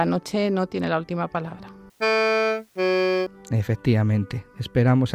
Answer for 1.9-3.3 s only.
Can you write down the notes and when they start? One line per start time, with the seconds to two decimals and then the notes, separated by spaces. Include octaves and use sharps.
2.02 A3
2.78 F#3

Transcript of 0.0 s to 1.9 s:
noche no tiene la última palabra.